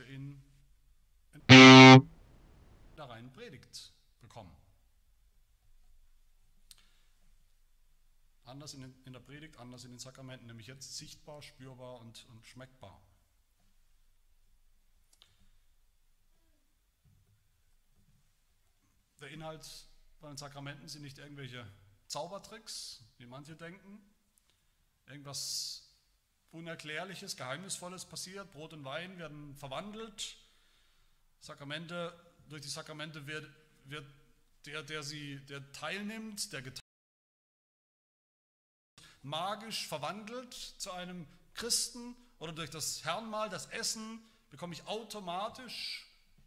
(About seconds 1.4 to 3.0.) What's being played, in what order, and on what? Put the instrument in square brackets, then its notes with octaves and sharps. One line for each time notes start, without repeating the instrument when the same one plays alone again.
[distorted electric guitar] C3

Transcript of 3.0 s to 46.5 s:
der reinen Predigt bekommen. Anders in der Predigt, anders in den Sakramenten, nämlich jetzt sichtbar, spürbar und, und schmeckbar. Der Inhalt bei den Sakramenten sind nicht irgendwelche Zaubertricks, wie manche denken. Irgendwas Unerklärliches, Geheimnisvolles passiert. Brot und Wein werden verwandelt. Sakramente, durch die Sakramente wird, wird der, der sie, der teilnimmt, der magisch verwandelt zu einem Christen oder durch das Herrnmal, das Essen, bekomme ich automatisch